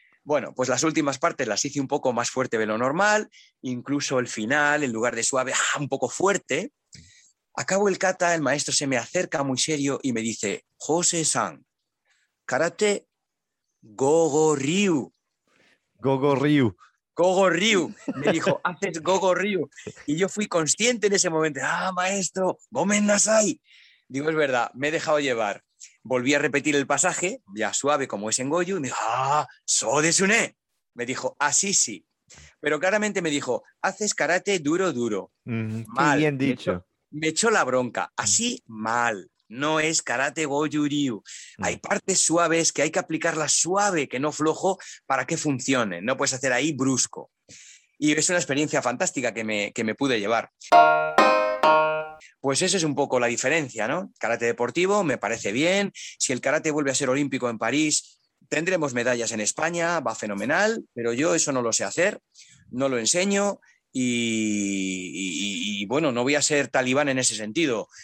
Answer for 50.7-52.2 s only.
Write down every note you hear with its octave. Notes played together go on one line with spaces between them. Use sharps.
D#3 F5
C4 D#4
D#3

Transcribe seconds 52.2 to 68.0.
Pues esa es un poco la diferencia, ¿no? Karate deportivo me parece bien. Si el karate vuelve a ser olímpico en París, tendremos medallas en España, va fenomenal, pero yo eso no lo sé hacer, no lo enseño y, bueno, no voy a ser talibán en ese sentido.